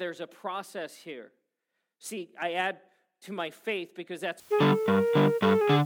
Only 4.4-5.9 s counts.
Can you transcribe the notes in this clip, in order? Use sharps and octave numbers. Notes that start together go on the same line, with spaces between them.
G#4
D3 G3 A4
G2 A#4
D3 G3
G2 A4
G#4
D3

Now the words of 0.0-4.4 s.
there's a process here see i add to my faith because that